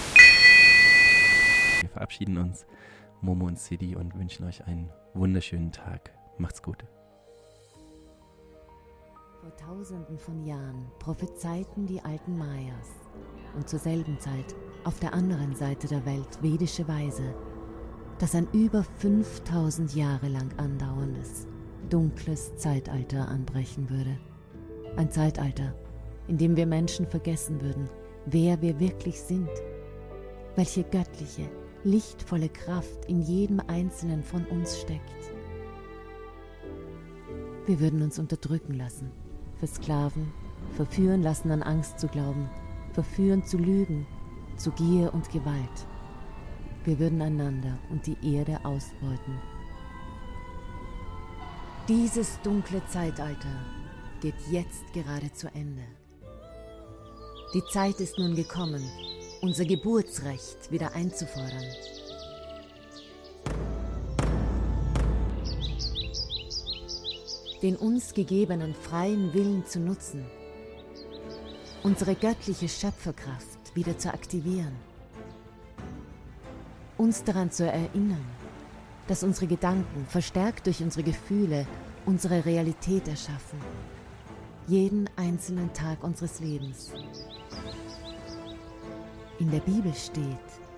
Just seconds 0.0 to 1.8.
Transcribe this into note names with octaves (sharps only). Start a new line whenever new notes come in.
B6 D#7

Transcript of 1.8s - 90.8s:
Wir verabschieden uns, Momo und City, und wünschen euch einen wunderschönen Tag. Macht's gut. Vor tausenden von Jahren prophezeiten die alten Mayas und zur selben Zeit auf der anderen Seite der Welt vedische Weise, dass ein über 5000 Jahre lang andauerndes, dunkles Zeitalter anbrechen würde. Ein Zeitalter, in dem wir Menschen vergessen würden, wer wir wirklich sind, welche göttliche, lichtvolle Kraft in jedem einzelnen von uns steckt. Wir würden uns unterdrücken lassen, versklaven, verführen lassen an Angst zu glauben, verführen zu lügen, zu Gier und Gewalt. Wir würden einander und die Erde ausbeuten. Dieses dunkle Zeitalter geht jetzt gerade zu Ende. Die Zeit ist nun gekommen, unser Geburtsrecht wieder einzufordern. Den uns gegebenen freien Willen zu nutzen, unsere göttliche Schöpferkraft wieder zu aktivieren, uns daran zu erinnern, dass unsere Gedanken, verstärkt durch unsere Gefühle, unsere Realität erschaffen, jeden einzelnen Tag unseres Lebens. In der Bibel steht,